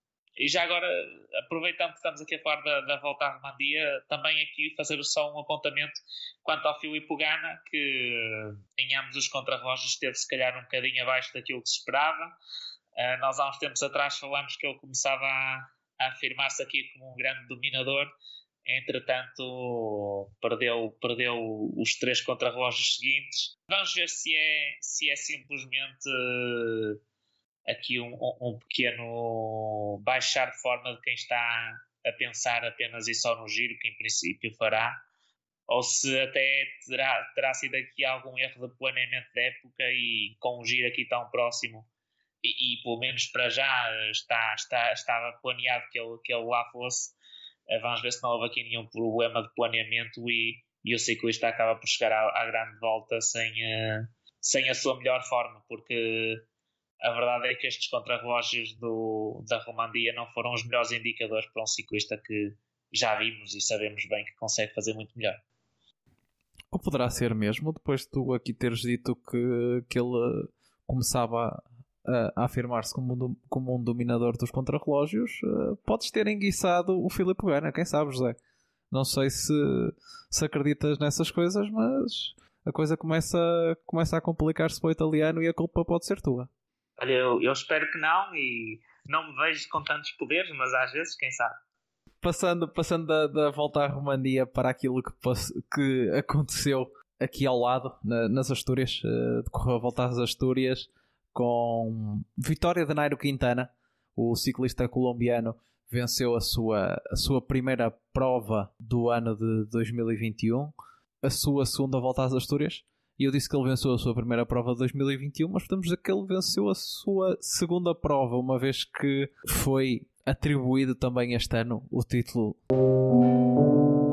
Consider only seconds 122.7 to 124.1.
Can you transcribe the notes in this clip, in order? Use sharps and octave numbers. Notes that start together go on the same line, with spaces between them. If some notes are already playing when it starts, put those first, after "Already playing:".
Already playing: C3 C4 D#5
B3
D3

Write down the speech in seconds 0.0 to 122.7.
E já agora, aproveitando que estamos aqui a falar da, da volta à Romandia, também aqui fazer só um apontamento quanto ao Filipe Gana, que em ambos os contrarrelógios esteve se calhar um bocadinho abaixo daquilo que se esperava. Uh, nós há uns tempos atrás falámos que ele começava a, a afirmar-se aqui como um grande dominador, entretanto perdeu, perdeu os três contrarrelógios seguintes. Vamos ver se é, se é simplesmente aqui um, um pequeno baixar de forma de quem está a pensar apenas e só no giro, que em princípio fará, ou se até terá, terá sido aqui algum erro de planeamento da época e com um giro aqui tão próximo e, e, pelo menos para já está, está, estava planeado que ele, que ele lá fosse. Eh, vamos ver se não houve aqui nenhum problema de planeamento e, e o ciclista acaba por chegar à, à grande volta sem, uh, sem a sua melhor forma, porque a verdade é que estes contrarrelógios da Romandia não foram os melhores indicadores para um ciclista que já vimos e sabemos bem que consegue fazer muito melhor. Ou poderá ser mesmo, depois de tu aqui teres dito que, que ele começava a, a afirmar-se como, um, como um dominador dos contrarrelógios, uh, podes ter enguiçado o Filipe Gana, quem sabe, José? Não sei se, se acreditas nessas coisas, mas a coisa começa, começa a complicar-se para o italiano e a culpa pode ser tua. Olha, eu, eu espero que não e não me vejo com tantos poderes, mas às vezes, quem sabe. Passando, passando da, da volta à Romandia para aquilo que, que aconteceu aqui ao lado, na, nas Astúrias, uh, decorreu a volta às Astúrias com vitória de Nairo Quintana, o ciclista colombiano venceu a sua, a sua primeira prova do ano de 2021, a sua segunda volta às Astúrias, e eu disse que ele venceu a sua primeira prova de 2021, mas podemos dizer que ele venceu a sua segunda prova, uma vez que foi atribuído também este ano o título